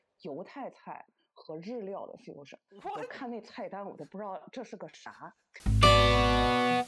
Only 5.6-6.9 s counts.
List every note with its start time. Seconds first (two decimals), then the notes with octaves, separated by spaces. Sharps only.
5.66 G#1
5.83 B3 F#4 D5